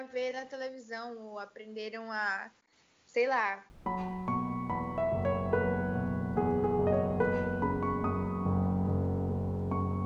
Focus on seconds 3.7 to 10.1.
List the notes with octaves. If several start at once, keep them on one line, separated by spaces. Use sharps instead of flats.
F#3 B5
B2 C#6
E2 B5
E5
F#1
C#5
F#3 B4
B2
E2 G#4
G#4
F#1
D#5
C#5
F#1 B4
C#3 B5
C#6
F#2 D#6
F#1
F#1
C#3
F#2 C#6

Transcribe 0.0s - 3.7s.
ver na televisão, ou aprenderam a, sei lá,